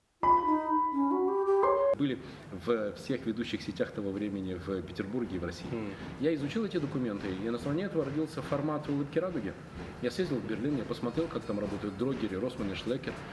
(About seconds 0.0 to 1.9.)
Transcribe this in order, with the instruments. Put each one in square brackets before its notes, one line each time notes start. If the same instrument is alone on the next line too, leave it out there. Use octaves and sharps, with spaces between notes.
[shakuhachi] F4 [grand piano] B5
[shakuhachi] D#4
C#4
F#4
G4
G4
[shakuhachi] C#5 [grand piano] C6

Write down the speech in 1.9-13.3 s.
были в всех ведущих сетях того времени в Петербурге и в России. Я изучил эти документы, и на основании этого родился формат улыбки радуги. Я съездил в Берлин, я посмотрел, как там работают дрогери, Росман и Шлекер.